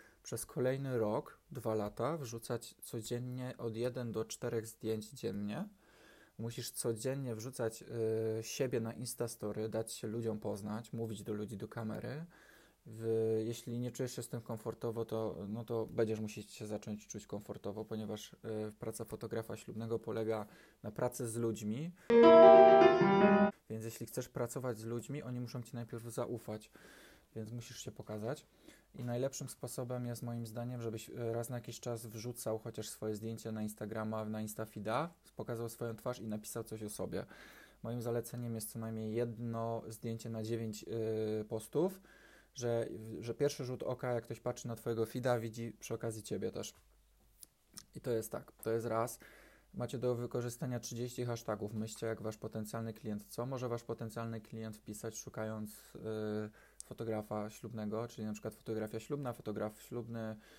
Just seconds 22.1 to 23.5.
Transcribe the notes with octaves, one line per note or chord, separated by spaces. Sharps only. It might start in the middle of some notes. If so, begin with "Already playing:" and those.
Already playing: A#3
E4
G4
G4
G4
F4
G3
G#3